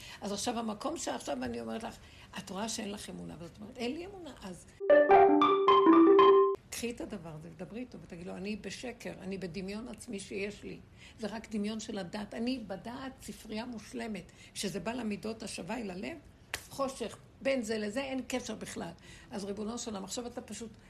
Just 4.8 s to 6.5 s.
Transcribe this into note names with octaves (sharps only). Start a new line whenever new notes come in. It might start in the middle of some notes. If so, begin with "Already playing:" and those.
Already playing: G4
D4 D5
G4 G5
F5
D4
D6
G4
G4 C6
E4
D6
G4
C6
G4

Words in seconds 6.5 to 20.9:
קחי את הדבר הזה ודברי איתו ותגידי לו, אני בשקר, אני בדמיון עצמי שיש לי. זה רק דמיון של הדעת. אני בדעת ספרייה מושלמת. כשזה בא למידות השווה אל הלב, חושך, בין זה לזה אין קשר בכלל. אז ריבונו של עולם, עכשיו אתה פשוט,